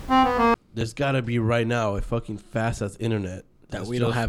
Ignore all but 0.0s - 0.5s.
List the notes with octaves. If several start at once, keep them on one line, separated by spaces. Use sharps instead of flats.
C4
B3
A#3